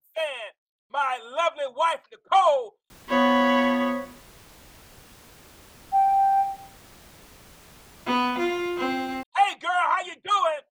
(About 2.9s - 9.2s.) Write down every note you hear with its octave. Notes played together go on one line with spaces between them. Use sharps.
F3 B3 C#5 B5
G5
B3
F4
C4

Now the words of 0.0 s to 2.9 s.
fan, my lovely wife, Nicole.